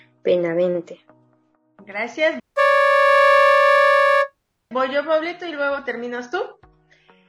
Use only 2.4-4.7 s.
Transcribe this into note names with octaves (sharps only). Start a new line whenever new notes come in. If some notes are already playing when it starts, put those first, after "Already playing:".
C#5 D5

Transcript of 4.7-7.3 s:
Voy yo, Pablito, y luego terminas tú.